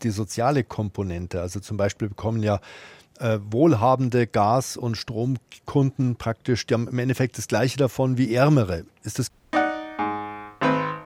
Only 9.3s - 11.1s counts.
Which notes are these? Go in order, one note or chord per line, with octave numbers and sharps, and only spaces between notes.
D#4 D5 F#5
G#2
G#1 C4 B4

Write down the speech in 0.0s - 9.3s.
die soziale Komponente. Also zum Beispiel bekommen ja äh, wohlhabende Gas- und Stromkunden praktisch, die haben im Endeffekt das gleiche davon wie ärmere. Ist das